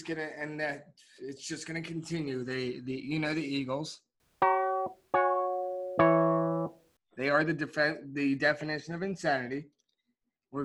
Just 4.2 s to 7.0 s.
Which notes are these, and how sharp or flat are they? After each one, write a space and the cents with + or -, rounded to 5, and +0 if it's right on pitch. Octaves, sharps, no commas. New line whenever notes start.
F#4 +45 C#5 +0 A#5 +0
F#4 -25 C#5 +0 G#5 -10
E3 +0 E4 +0 C#5 -5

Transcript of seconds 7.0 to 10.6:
they are the defen- the definition of insanity. We're